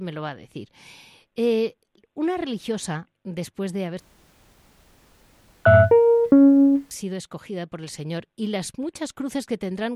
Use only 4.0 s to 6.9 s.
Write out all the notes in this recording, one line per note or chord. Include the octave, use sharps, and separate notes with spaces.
F#2 A2 E5 F#6
A#4
C#4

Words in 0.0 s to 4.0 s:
me lo va a decir. Eh, una religiosa, después de haber